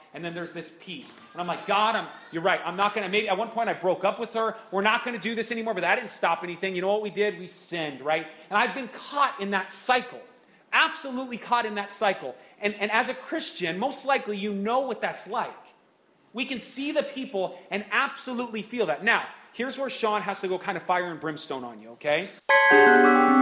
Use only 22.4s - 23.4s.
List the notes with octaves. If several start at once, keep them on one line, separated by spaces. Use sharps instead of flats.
C#5 A5 C6 G#6 B6 C#7
D4 G4 G#4 F#5 G6
B3 F#6
D4 C#6 D6 E6 B6
G5
C4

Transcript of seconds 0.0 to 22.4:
And then there's this peace. And I'm like, God, I'm, you're right. I'm not going to, maybe at one point I broke up with her. We're not going to do this anymore, but that didn't stop anything. You know what we did? We sinned, right? And I've been caught in that cycle. Absolutely caught in that cycle. And, and as a Christian, most likely you know what that's like. We can see the people and absolutely feel that. Now, here's where Sean has to go kind of fire and brimstone on you, okay?